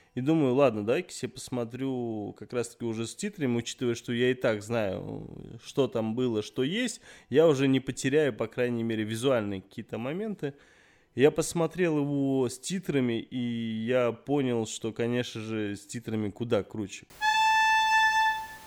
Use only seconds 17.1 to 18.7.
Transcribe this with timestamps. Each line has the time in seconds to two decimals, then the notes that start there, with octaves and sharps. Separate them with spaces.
17.22 A5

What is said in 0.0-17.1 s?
И думаю, ладно, дай-ка себе посмотрю как раз-таки уже с титрами, учитывая, что я и так знаю, что там было, что есть. Я уже не потеряю, по крайней мере, визуальные какие-то моменты. Я посмотрел его с титрами, и я понял, что, конечно же, с титрами куда круче.